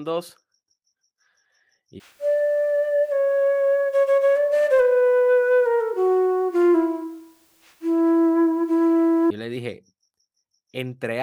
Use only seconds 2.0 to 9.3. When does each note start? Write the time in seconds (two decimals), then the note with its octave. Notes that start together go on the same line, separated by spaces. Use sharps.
2.21 D5
3.07 D5
3.12 C#5
3.93 C#5
4.07 C#5
4.21 C#5
4.37 D5
4.51 D5
4.71 C5
4.80 B4
5.66 A#4
5.81 A4
5.95 F#4
6.52 F4
6.74 E4
7.82 E4
8.68 E4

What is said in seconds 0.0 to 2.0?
2. Y